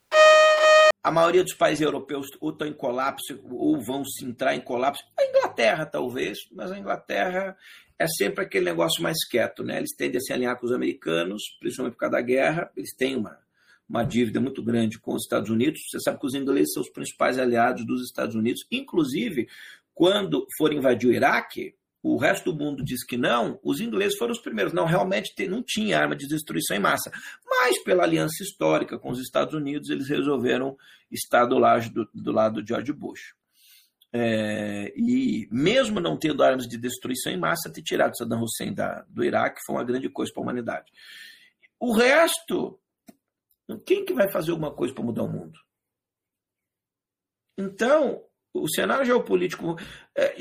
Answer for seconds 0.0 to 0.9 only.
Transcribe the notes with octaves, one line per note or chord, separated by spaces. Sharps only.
D#5
D#5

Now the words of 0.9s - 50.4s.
a maioria dos países europeus ou estão em colapso ou vão se entrar em colapso. A Inglaterra, talvez, mas a Inglaterra é sempre aquele negócio mais quieto, né? Eles tendem a se alinhar com os americanos, principalmente por causa da guerra, eles têm uma, uma dívida muito grande com os Estados Unidos. Você sabe que os ingleses são os principais aliados dos Estados Unidos, inclusive quando for invadir o Iraque, o resto do mundo diz que não, os ingleses foram os primeiros. Não, realmente não tinha arma de destruição em massa. Mas, pela aliança histórica com os Estados Unidos, eles resolveram estar do lado, do, do lado de George Bush. É, e mesmo não tendo armas de destruição em massa, ter tirado Saddam Hussein da, do Iraque foi uma grande coisa para a humanidade. O resto, quem que vai fazer alguma coisa para mudar o mundo? Então, o cenário geopolítico é,